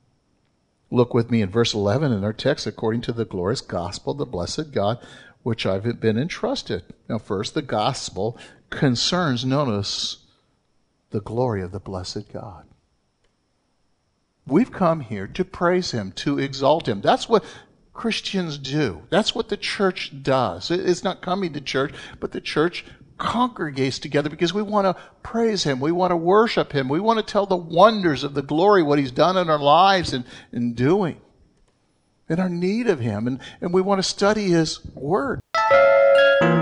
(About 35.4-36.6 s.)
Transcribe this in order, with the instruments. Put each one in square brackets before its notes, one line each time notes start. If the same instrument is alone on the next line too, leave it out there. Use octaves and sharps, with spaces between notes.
[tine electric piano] E5 A5
[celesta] C#5 [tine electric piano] E5 F5
[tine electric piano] F6 G#6
E3 A#3 F4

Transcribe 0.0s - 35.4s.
Look with me in verse 11 in our text, according to the glorious gospel of the blessed God, which I've been entrusted. Now, first, the gospel concerns, notice, the glory of the blessed God. We've come here to praise Him, to exalt Him. That's what Christians do. That's what the church does. It's not coming to church, but the church congregates together because we want to praise Him. We want to worship Him. We want to tell the wonders of the glory, what He's done in our lives and, and doing. And our need of Him. And, and we want to study His Word.